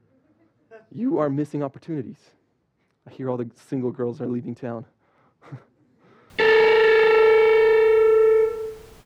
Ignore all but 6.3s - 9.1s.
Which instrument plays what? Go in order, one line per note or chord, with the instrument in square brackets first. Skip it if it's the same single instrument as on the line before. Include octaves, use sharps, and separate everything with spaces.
[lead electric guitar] A4 A#4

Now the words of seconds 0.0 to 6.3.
You are missing opportunities. I hear all the single girls are leaving town.